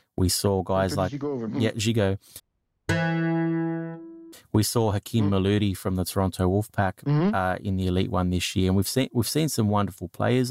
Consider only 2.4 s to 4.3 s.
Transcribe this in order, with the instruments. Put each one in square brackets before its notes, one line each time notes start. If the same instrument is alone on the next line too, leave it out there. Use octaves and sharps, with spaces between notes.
[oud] E3